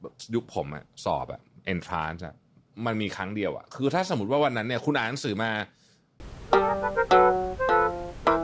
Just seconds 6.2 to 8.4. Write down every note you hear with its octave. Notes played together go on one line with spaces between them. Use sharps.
G3 G#4 A#4
A4
G#4 A#4
A4 B4
A#4 C5
F#3 A4 B4
C5
F3 A4 B4
E3 A#4 C5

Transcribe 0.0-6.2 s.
ยุคผมอะสอบอะ entrance อะ มันมีครั้งเดียวอะคือถ้าสมมติว่าวันนั้นเนี่ยคุณอ่านหนังสือมา